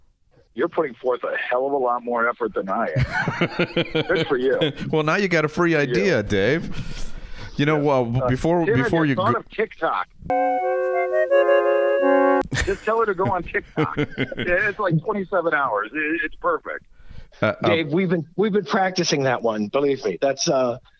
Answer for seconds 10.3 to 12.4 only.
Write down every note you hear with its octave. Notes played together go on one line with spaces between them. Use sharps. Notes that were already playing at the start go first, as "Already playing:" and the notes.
Already playing: C#4 C5 F#5
F#4 C5
F5
D#5
F4 G#4 C5 C#5
C#5
C#5
C#4 F#4 C5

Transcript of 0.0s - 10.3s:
You're putting forth a hell of a lot more effort than I am. Good for you. Well, now you got a free idea, Dave. You know, well, before Sarah before just you thought go, of TikTok.